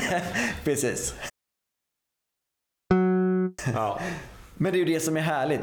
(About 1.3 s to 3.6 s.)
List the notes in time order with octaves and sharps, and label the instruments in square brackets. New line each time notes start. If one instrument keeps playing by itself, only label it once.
[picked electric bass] F#3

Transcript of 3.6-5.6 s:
Ja. Men det är ju det som är härligt.